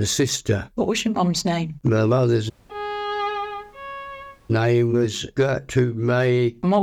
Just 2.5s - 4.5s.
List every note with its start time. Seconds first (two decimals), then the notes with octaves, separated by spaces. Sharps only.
2.73 G#4
3.75 C#5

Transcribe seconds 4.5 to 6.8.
name was Gertrude May And what